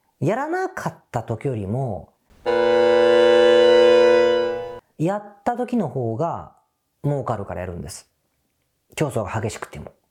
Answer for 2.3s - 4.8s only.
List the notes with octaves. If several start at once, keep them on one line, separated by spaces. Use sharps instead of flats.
A#2 B4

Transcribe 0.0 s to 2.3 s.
やらなかった時よりも、